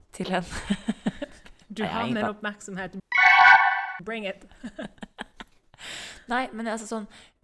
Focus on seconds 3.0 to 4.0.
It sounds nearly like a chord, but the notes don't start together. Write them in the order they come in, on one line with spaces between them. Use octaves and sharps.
B5 C#6 F#5 A5 G5